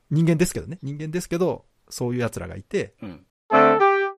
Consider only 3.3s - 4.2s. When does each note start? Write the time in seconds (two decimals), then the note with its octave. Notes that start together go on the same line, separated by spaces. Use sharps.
3.51 D3 A3 C4 A4
3.80 G4